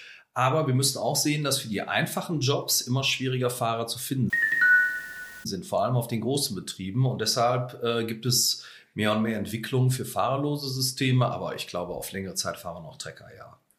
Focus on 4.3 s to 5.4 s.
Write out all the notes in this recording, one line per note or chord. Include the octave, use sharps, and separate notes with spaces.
A#6
A6
A#6
F#6